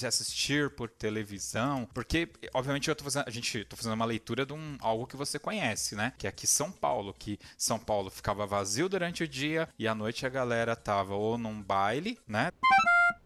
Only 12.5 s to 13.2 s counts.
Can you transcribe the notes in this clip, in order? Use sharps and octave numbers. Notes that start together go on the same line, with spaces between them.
C6
G5
E6
F5